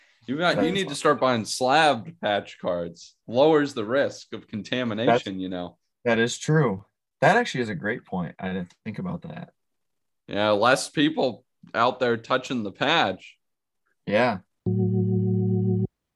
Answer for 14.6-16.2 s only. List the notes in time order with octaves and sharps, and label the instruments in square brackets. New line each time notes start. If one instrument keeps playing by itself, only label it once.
[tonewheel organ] A2 F#3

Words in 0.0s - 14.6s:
got that you need to start buying slabbed patch cards. Lowers the risk of contamination, that's, you know. That is true. That actually is a great point. I didn't think about that. Yeah, less people out there touching the patch. Yeah,